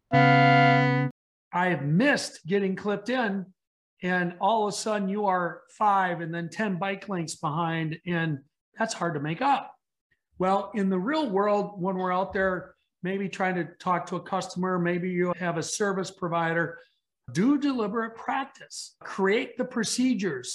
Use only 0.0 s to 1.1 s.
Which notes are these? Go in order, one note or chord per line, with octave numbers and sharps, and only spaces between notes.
C#3 B3 F5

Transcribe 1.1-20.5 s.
I have missed getting clipped in, and all of a sudden you are five and then 10 bike lengths behind, and that's hard to make up. Well, in the real world, when we're out there, maybe trying to talk to a customer, maybe you have a service provider, do deliberate practice, create the procedures.